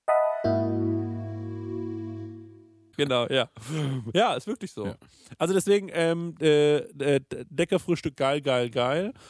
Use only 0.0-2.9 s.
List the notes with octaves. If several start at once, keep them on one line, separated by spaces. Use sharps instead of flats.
D#5 E5 F#5 A5 B5 D#6
G#2 A#3 E4 F#4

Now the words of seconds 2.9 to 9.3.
Genau, ja. Ja, ist wirklich so. Ja. Also deswegen, ähm, äh, äh, Deckerfrühstück geil, geil, geil.